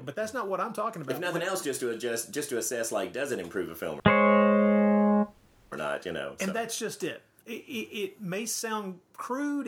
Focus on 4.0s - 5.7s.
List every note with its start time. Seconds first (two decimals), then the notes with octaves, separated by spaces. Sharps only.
4.06 G#3 C5 C#5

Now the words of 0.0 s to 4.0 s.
But that's not what I'm talking about. if nothing else, just to adjust, just to assess, like, does it improve a film